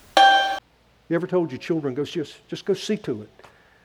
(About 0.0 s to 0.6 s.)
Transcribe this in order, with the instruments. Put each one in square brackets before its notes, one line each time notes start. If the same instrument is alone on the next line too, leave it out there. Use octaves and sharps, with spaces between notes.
[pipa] G5